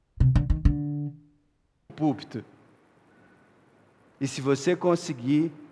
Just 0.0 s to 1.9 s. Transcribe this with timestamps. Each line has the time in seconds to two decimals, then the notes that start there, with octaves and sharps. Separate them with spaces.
0.20 C3
0.35 D3
0.50 D#3
0.65 D3